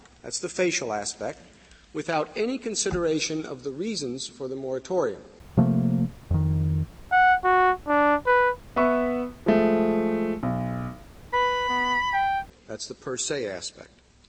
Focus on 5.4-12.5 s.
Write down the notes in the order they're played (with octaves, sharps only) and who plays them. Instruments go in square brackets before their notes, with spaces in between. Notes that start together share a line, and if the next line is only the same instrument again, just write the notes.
[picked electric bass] C3 F3 A3 A#3
F2 D#3
[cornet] F#5
F#4
D4
B4
[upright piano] B3 B4 E5 C#6
F3 G#3 A3
B1
[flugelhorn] B4 [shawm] B5
[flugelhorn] B3
G5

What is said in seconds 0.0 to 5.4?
that's the facial aspect, without any consideration of the reasons for the moratorium,